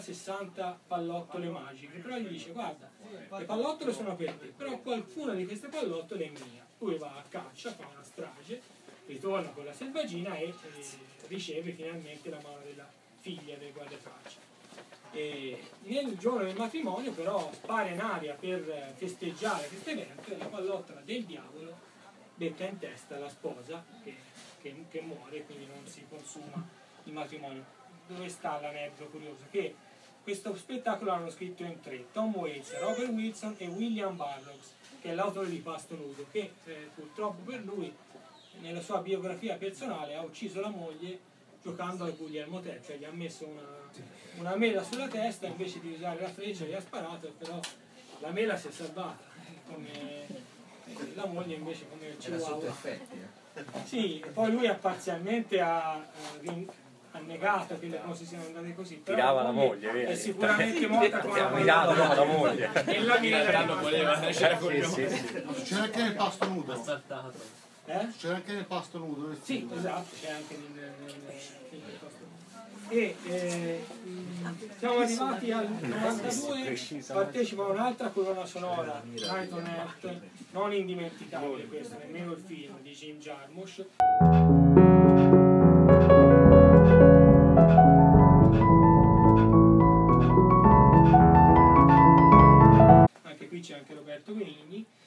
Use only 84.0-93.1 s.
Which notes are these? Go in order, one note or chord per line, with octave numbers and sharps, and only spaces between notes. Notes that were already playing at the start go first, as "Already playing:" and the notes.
Already playing: F#5
E2
C#3
F#3
C#3
F#3
E2
E2 C#5
C#5
C#3
C#5
B4
E1
C#5
E2 B4
B4
C#3 C#5
E1
E2 E5
F#5
C#3
A5
F#1 A5
B5
A2
B5
E3
A5
A1
B5
A5
A2 B5
E3 C#6
A1 B5
B2 C#6
B5
F#3
C#6
C#2 A5
B5
E3 A5
F#5
E2
A5
E3
B5
C#3 C#6
A5
B5
E3
B5
C#2 C#6
B5
A2 A5
E5
E3 F#5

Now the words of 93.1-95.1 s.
anche qui c'è anche Roberto Benigni,